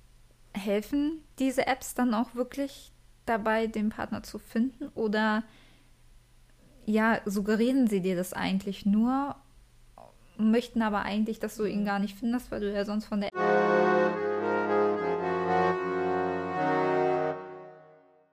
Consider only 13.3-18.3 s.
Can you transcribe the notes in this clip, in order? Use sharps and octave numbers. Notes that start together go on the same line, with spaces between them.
G#2 F3 F#4
G#2 F3 G#4
A#4
G#4
F#2 F3 G#4
F#4
F#4
F#2 F3
F#2 D#3 F#3